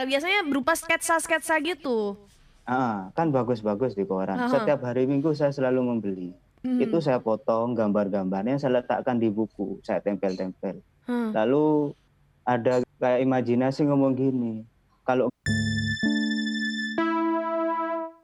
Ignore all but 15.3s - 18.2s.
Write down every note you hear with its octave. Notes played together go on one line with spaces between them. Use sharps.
D2 G#2 A3 A6
A3 D4
E4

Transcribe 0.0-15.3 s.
biasanya berupa sketsa-sketsa gitu. Ah, kan bagus-bagus di koran. Aha. Setiap hari Minggu saya selalu membeli. Hmm. Itu saya potong gambar-gambarnya, saya letakkan di buku, saya tempel-tempel. Hmm. Lalu ada kayak imajinasi ngomong gini, kalau